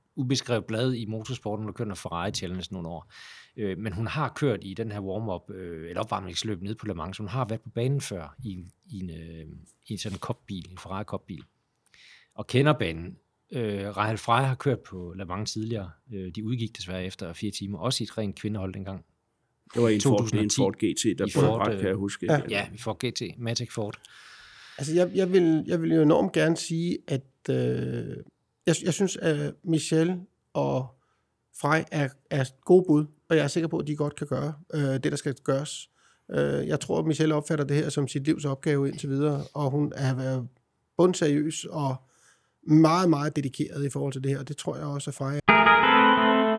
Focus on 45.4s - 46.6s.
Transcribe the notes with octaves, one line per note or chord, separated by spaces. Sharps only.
A3 G#4 A#4
G#4 A#4
C4 A4 B4
A3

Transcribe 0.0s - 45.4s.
ubeskrevet blad i motorsporten, hun har kørt noget Ferrari Challenge nogle år. Øh, men hun har kørt i den her warm-up, øh, eller opvarmningsløb ned på Le Mans, så hun har været på banen før i en, i en, øh, i sådan en kopbil, en Ferrari kopbil og kender banen. Øh, Rahel Frey har kørt på Le Mans tidligere. Øh, de udgik desværre efter fire timer, også i et rent kvindehold dengang. Det var en Ford, 2010 en Ford GT, der i brød Ford, brak, øh, kan jeg huske. ja. Ja, vi får GT, Matic Ford. Altså, jeg, jeg, vil, jeg vil jo enormt gerne sige, at øh, jeg, jeg synes, at Michelle og Frej er, er gode bud, og jeg er sikker på, at de godt kan gøre øh, det, der skal gøres. Øh, jeg tror, at Michelle opfatter det her som sit livs opgave indtil videre, og hun er været bundseriøs og meget, meget dedikeret i forhold til det her, og det tror jeg også, at Frej